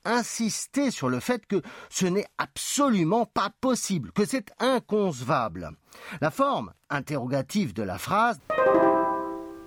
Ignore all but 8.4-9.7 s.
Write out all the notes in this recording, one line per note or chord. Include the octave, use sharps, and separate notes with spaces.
D#5
C5
G4
E4
G4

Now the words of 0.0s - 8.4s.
insister sur le fait que ce n'est absolument pas possible, que c'est inconcevable. La forme interrogative de la phrase